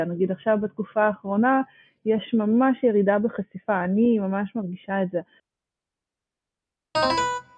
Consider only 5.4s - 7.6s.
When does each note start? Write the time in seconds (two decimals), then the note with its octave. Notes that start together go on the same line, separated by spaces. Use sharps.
6.95 D#4
7.03 C4
7.10 E4
7.18 B4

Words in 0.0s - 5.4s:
נגיד עכשיו בתקופה האחרונה יש ממש ירידה בחשיפה, אני ממש מרגישה את זה